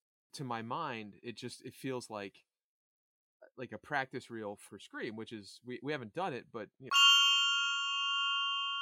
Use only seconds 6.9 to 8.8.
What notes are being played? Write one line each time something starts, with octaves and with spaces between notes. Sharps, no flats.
C#6 F6 F7 G7